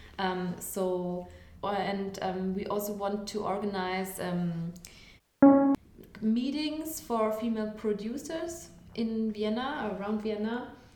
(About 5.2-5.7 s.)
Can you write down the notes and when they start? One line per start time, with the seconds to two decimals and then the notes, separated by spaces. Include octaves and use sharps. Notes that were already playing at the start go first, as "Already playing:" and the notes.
5.42 C#4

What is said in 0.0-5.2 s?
Um, so, uh, and um, we also want to organize um,